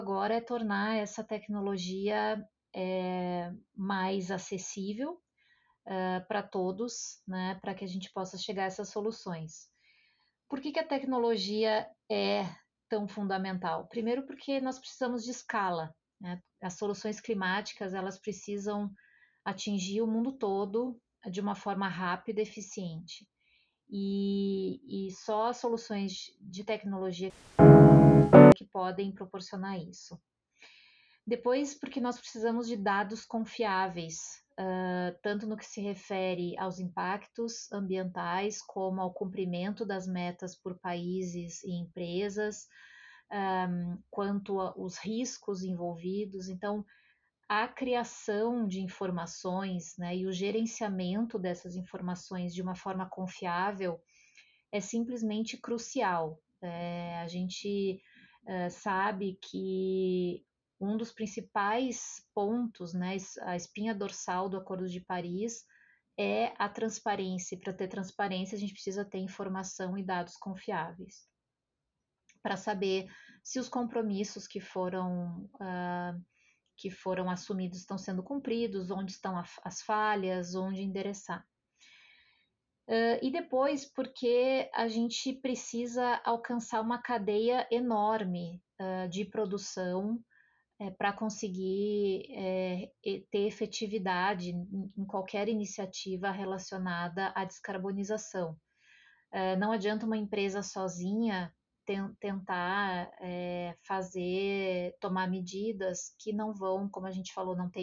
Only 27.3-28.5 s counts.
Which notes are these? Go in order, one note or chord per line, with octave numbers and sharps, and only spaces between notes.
D2 C#3 E3 G#3
D3 F#3 B3 D4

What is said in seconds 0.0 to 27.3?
agora é tornar essa tecnologia é, mais acessível uh, para todos, né, para que a gente possa chegar a essas soluções. Por que, que a tecnologia é tão fundamental? Primeiro, porque nós precisamos de escala. Né? As soluções climáticas elas precisam atingir o mundo todo de uma forma rápida e eficiente. E, e só soluções de tecnologia